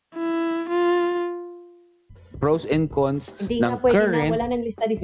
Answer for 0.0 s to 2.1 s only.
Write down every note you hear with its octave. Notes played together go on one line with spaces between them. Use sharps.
E4
F4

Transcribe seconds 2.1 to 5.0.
Pros and cons, Hindi ng na pwede current- na, wala nang lista-lista.